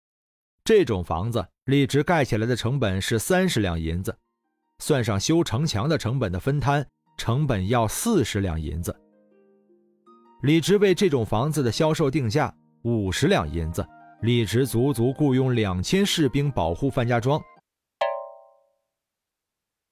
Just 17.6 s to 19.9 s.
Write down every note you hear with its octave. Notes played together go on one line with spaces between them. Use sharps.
C#5 D5 E5 G5 A#5 C6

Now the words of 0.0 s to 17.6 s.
这种房子，李直盖起来的成本是三十两银子，算上修城墙的成本的分摊，成本要四十两银子。李直为这种房子的销售定价五十两银子。李直足足雇佣两千士兵保护范家庄，